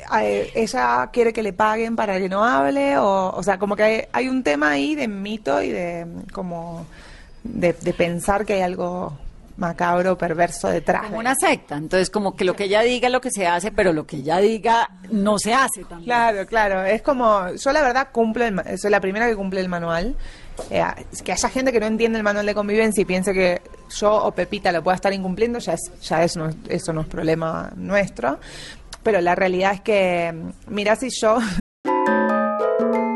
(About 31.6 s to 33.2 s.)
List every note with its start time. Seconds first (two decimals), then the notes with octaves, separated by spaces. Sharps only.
31.85 C#4 D#4 F#4 C5 A5 B5
32.06 A3 C#5 G6 A6
32.29 D#5 G#5 D#6
32.59 A4 B4 C5 E5
32.79 A#3 G#4
32.93 A5 C7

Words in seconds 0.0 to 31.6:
eh, ella quiere que le paguen para que no hable o, o sea, como que hay, hay un tema ahí de mito y de como de, de pensar que hay algo macabro, perverso detrás. Como una secta, entonces como que lo que ella diga es lo que se hace, pero lo que ella diga no se hace también. Claro, claro. Es como, yo la verdad cumplo, el soy la primera que cumple el manual. Eh, es que haya gente que no entiende el manual de convivencia y piense que yo o Pepita lo pueda estar incumpliendo, ya, es, ya es no- eso no es problema nuestro. Pero la realidad es que, mm, mira si yo,